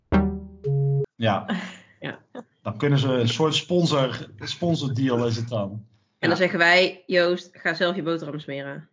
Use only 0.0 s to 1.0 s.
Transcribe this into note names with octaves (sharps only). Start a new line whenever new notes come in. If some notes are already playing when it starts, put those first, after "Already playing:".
D#2 F#3 G3
C#3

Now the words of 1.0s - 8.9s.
Ja. Ja. Dan kunnen ze een soort sponsor, sponsordeal is het dan. En dan zeggen wij, Joost, ga zelf je boterham smeren.